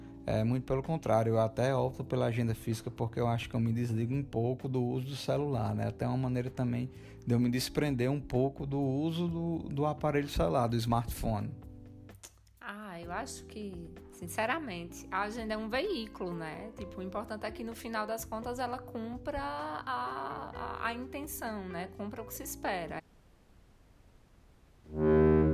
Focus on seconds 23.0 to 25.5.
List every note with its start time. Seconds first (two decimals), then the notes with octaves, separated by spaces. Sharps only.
24.87 D#2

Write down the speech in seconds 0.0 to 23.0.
É, muito pelo contrário, eu até opto pela agenda física porque eu acho que eu me desligo um pouco do uso do celular, né? Até uma maneira também de eu me desprender um pouco do uso do, do aparelho celular, do smartphone. Ah, eu acho que, sinceramente, a agenda é um veículo, né? Tipo, o importante é que no final das contas ela cumpra a, a, a intenção, né? Cumpra o que se espera.